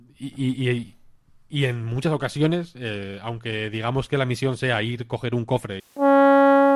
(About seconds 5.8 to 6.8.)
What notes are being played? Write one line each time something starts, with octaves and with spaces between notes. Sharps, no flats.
C#4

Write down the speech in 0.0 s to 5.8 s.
y, y- y- y en muchas ocasiones, eh, aunque digamos que la misión sea ir, coger un cofre